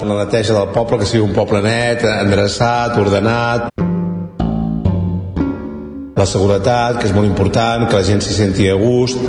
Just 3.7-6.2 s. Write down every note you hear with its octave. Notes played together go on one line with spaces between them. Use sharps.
G2 F3
A1
F#2 F3
D2 C#4